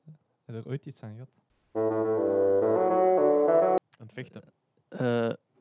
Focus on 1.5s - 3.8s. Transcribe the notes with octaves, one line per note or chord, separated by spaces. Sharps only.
A2
A2
A2
G2
A2
F#3
F#3
D3
E3
F#3